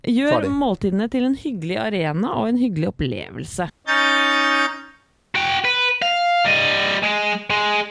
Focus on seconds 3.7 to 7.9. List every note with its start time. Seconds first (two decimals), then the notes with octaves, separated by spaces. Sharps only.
3.87 C#4 D#4 G6 A6
5.35 F#4 G5
5.65 B4
6.02 F5
6.45 G3 D#5
7.03 G#3
7.50 G#3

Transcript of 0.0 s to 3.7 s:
Gjør måltidene til en hyggelig arena og en hyggelig opplevelse.